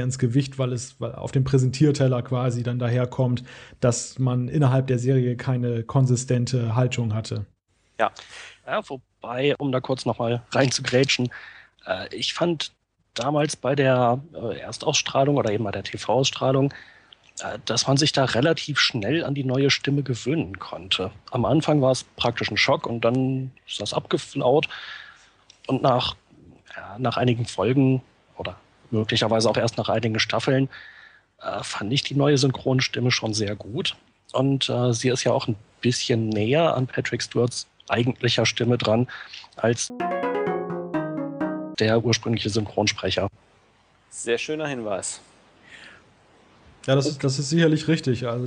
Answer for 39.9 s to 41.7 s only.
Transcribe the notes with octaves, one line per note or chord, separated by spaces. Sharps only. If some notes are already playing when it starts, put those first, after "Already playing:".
Already playing: B3
F#3 F4
C#5
C#4 B4
G#4
F3 F#4
F3
D#3 D#4
C#4
F#3 D#4